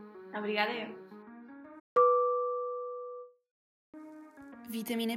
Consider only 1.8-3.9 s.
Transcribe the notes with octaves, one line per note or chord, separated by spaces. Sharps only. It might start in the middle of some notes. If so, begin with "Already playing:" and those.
B4 D6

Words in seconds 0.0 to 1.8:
Obrigada eu.